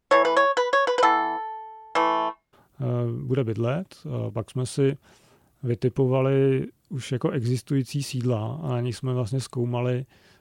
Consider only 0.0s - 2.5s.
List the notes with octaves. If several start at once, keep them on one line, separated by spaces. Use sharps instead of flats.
E3 A3 C#5
B4
C#5
B4
C#5
B4
B4
E3 B3 A4
E3 A3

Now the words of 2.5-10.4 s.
uh, bude bydlet. Uh, pak jsme si vytipovali už jako existující sídla a na nich jsme vlastně zkoumali